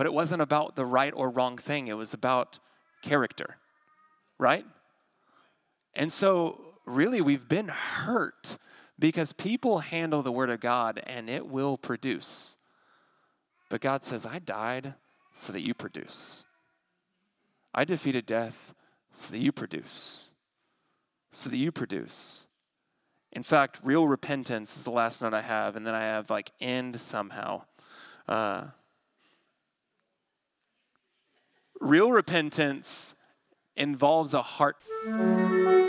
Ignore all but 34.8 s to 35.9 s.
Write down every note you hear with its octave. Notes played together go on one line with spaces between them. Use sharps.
A4
A3
F#3
F#4
A4
F#4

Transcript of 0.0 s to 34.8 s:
But it wasn't about the right or wrong thing, it was about character, right? And so, really, we've been hurt because people handle the Word of God and it will produce. But God says, I died so that you produce. I defeated death so that you produce. So that you produce. In fact, real repentance is the last note I have, and then I have like end somehow. Uh, real repentance involves a heart